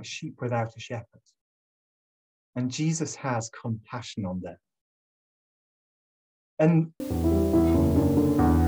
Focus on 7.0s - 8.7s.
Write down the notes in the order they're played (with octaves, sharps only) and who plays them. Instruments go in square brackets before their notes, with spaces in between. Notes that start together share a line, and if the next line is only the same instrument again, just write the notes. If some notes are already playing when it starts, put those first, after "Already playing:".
Already playing: [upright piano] C4 D4
[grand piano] E2
[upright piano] E4
[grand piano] G3
[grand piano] E2 [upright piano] E4
[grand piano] F#1
[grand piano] F#1 [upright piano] D4
[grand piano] D3
[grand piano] E2 [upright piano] B3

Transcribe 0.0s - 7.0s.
sheep without a shepherd. And Jesus has compassion on them. And